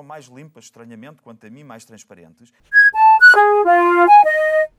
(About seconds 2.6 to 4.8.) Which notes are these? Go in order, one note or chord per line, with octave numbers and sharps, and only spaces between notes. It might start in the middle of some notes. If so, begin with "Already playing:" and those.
G#6
A5
F#6
G#4
F4
G#5
D#5